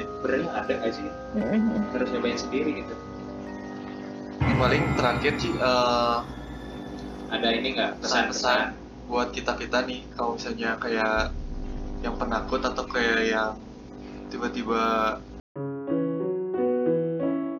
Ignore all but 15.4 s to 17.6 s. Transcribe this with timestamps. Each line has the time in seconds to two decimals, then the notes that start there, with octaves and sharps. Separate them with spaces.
15.56 C#3
15.87 E3 C#4
16.20 F#3
16.54 B3 F#4
16.86 E3
17.20 C#4 E4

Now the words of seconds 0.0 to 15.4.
Sebenarnya ada nggak sih? Mhm. harus nyobain sendiri gitu. Paling terakhir Ci eh, ada ini nggak? Pesan-pesan? buat kita kita nih kalau misalnya kayak yang penakut atau kayak yang tiba-tiba